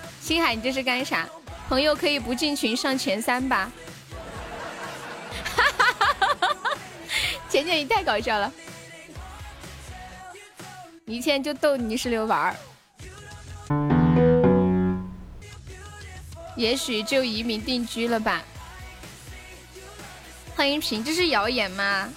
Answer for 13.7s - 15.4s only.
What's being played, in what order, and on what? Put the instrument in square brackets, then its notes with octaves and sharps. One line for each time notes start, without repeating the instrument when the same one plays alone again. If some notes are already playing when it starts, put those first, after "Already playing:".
Already playing: [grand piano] D3
E2
B3
F#2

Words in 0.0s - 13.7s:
星海，你这是干啥？朋友可以不进群上前三吧？哈哈哈哈哈哈！浅浅，你太搞笑了，一天就逗泥石流玩儿。